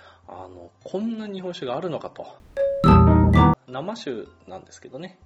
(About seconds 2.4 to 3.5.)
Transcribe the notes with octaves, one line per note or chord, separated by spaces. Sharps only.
C#5
A#1 E2 G3 A3 A#3 A5 D#6 E6
D#4 A#4
D#2 A2 B3 A#5 D6 B6